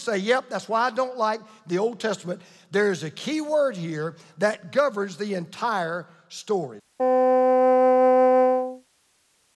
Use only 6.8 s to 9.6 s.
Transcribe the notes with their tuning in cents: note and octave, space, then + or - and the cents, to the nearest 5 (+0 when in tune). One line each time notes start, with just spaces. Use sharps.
C4 -40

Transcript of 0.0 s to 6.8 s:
say, yep, that's why I don't like the Old Testament, there is a key word here that governs the entire story.